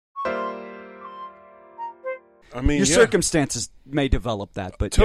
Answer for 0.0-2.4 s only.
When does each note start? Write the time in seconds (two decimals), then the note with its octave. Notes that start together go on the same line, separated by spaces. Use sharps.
0.16 C#6
0.25 G3 A#3 F4 C5 E5 C6
1.01 D6
1.04 C6
1.78 A#5
2.04 C5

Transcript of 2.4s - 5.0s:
I mean, your yeah. circumstances may develop that, but yeah.